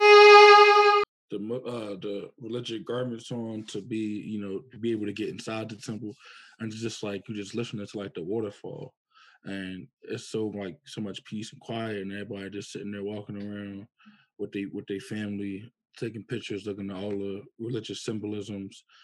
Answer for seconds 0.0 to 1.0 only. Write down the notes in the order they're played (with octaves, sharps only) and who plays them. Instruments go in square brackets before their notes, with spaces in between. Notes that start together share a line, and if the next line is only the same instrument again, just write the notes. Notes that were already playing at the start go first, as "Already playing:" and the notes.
Already playing: [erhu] G#4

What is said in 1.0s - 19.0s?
the uh the religious garments on to be, you know, to be able to get inside the temple. And it's just like you just listening to like the waterfall. And it's so like so much peace and quiet and everybody just sitting there walking around with they with their family, taking pictures, looking at all the religious symbolisms,